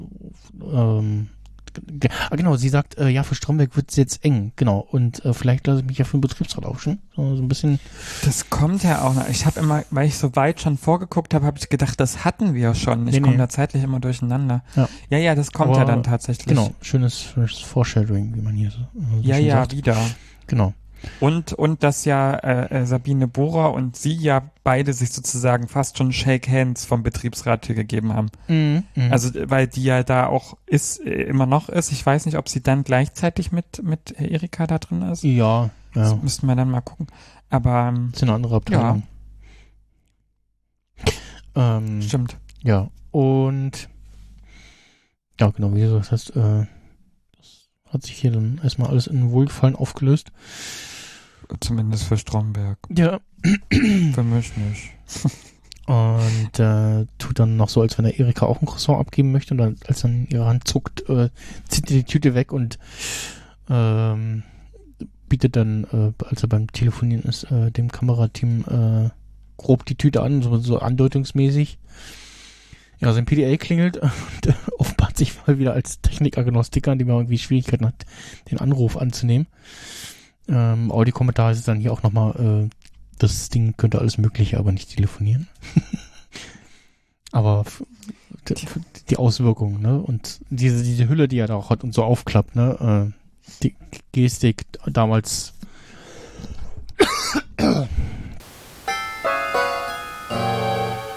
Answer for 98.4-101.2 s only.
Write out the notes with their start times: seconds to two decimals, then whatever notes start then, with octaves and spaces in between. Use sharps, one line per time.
98.88 A4 G5 E6 A6 C7
99.25 C#5 E5 F5 D#6 F#6 D#7
99.54 C#4 B4 C#5 F#5
99.88 G#5
100.30 F#2 A#2 A4 C#5 G5 F7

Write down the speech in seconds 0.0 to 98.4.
ähm, Ah, genau, sie sagt, äh, ja, für Stromberg wird es jetzt eng, genau. Und äh, vielleicht lasse ich mich ja für den Betriebsrat aufstellen. So, so ein bisschen. Das kommt ja auch noch. Ich habe immer, weil ich so weit schon vorgeguckt habe, habe ich gedacht, das hatten wir schon. Ich Nee, komme nee. da zeitlich immer durcheinander. Ja. ja, ja das kommt Aber ja dann tatsächlich. Genau, schönes, schönes Foreshadowing, wie man hier so, so Ja, schön ja, sagt. wieder. Genau. Und, und dass ja äh, äh, Sabine Bohrer und sie ja beide sich sozusagen fast schon Shake Hands vom Betriebsrat hier gegeben haben. Mhm, mhm. Also, weil die ja da auch ist, äh, immer noch ist. Ich weiß nicht, ob sie dann gleichzeitig mit, mit Erika da drin ist. ja, Das ja. müssten wir dann mal gucken. Aber, ähm, ist eine andere Abteilung. Ähm, stimmt. Ja, und ja, genau, wie du gesagt hast, äh, das hat sich hier dann erstmal alles in Wohlgefallen aufgelöst. Zumindest für Stromberg. Ja. Für mich nicht. Und äh, tut dann noch so, als wenn er Erika auch ein Croissant abgeben möchte. Und dann, als dann ihre Hand zuckt, äh, zieht er die Tüte weg und ähm, bietet dann, äh, als er beim Telefonieren ist, äh, dem Kamerateam äh, grob die Tüte an, so, so andeutungsmäßig. Ja, sein PDA klingelt und offenbart sich mal wieder als Technikagnostiker, an dem er irgendwie Schwierigkeiten hat, den Anruf anzunehmen. Ähm, Audiokommentar ist dann hier auch nochmal, äh, das Ding könnte alles Mögliche, aber nicht telefonieren. aber die Auswirkungen, ne? Und diese, diese Hülle, die er da auch hat und so aufklappt, ne? Äh, die Gestik damals äh,